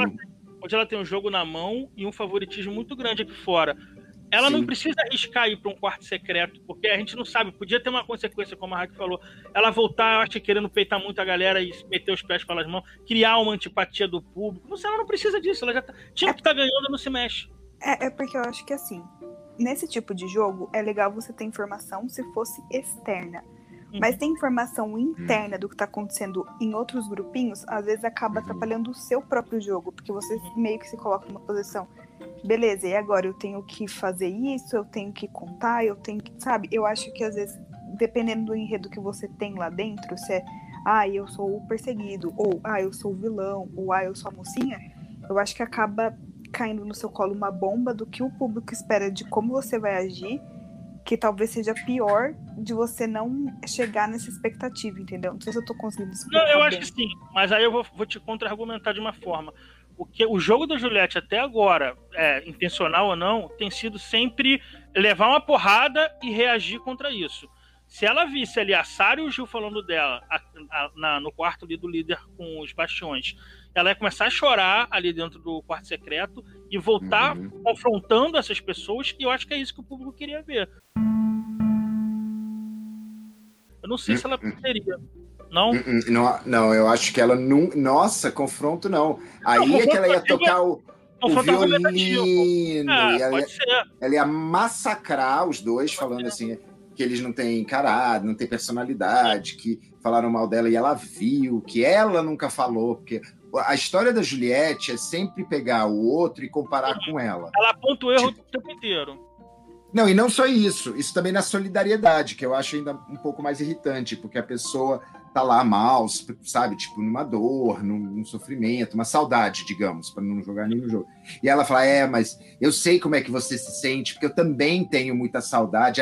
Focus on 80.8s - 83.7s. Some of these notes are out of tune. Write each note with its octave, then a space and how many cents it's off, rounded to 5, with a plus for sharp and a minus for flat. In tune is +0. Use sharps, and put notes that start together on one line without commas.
A3 -10
A3 -25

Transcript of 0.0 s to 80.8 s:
Hoje ela, tem, hoje ela, tem, um jogo na mão e um favoritismo muito grande aqui fora. Ela Sim. não precisa arriscar ir para um quarto secreto, porque a gente não sabe, podia ter uma consequência, como a Raque falou. Ela voltar, eu acho, querendo peitar muito a galera e meter os pés pelas mãos, criar uma antipatia do público. Não sei, ela não precisa disso, ela já tá. Time que tá ganhando não se mexe. É, é porque eu acho que assim, nesse tipo de jogo, é legal você ter informação se fosse externa. Uhum. Mas ter informação interna uhum. do que está acontecendo em outros grupinhos, às vezes acaba uhum. atrapalhando o seu próprio jogo, porque você uhum. meio que se coloca numa posição, beleza, e agora eu tenho que fazer isso, eu tenho que contar, eu tenho que, sabe? Eu acho que às vezes, dependendo do enredo que você tem lá dentro, se é, ah, eu sou o perseguido, ou ah, eu sou o vilão, ou ah, eu sou a mocinha, eu acho que acaba caindo no seu colo uma bomba do que o público espera de como você vai agir, que talvez seja pior de você não chegar nessa expectativa, entendeu? Não sei se eu tô conseguindo explicar. Não, eu bem. acho que sim, mas aí eu vou, vou te contra-argumentar de uma forma. O, que, o jogo da Juliette até agora, é, intencional ou não, tem sido sempre levar uma porrada e reagir contra isso. Se ela visse ali a Sara e o Gil falando dela a, a, na, no quarto ali do líder com os bastiões, ela ia começar a chorar ali dentro do quarto secreto e voltar uhum. confrontando essas pessoas, e eu acho que é isso que o público queria ver.